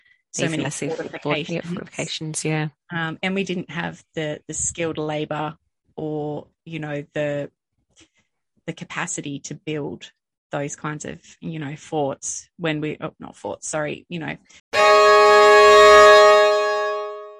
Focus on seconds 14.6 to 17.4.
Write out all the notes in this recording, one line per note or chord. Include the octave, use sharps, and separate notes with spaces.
G#4 C#5 D#5 G#5